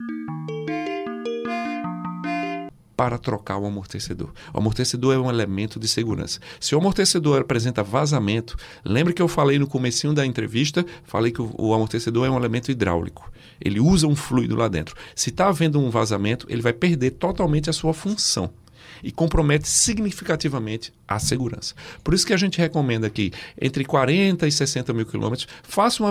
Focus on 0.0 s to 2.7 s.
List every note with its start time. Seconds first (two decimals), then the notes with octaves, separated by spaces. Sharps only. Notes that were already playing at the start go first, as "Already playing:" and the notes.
Already playing: A#3
0.09 D#4
0.28 D#3
0.48 A4
0.67 D#4 F4
0.86 G4
1.06 A#3
1.25 A#4
1.45 A#3 F4
1.65 D4
1.84 F3
2.05 F3
2.24 D4 F4
2.43 G4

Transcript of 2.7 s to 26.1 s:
para trocar o amortecedor. O amortecedor é um elemento de segurança. Se o amortecedor apresenta vazamento, lembre que eu falei no comecinho da entrevista, falei que o, o amortecedor é um elemento hidráulico. Ele usa um fluido lá dentro. Se está havendo um vazamento, ele vai perder totalmente a sua função e compromete significativamente a segurança. Por isso que a gente recomenda que entre 40 e 60 mil quilômetros, faça uma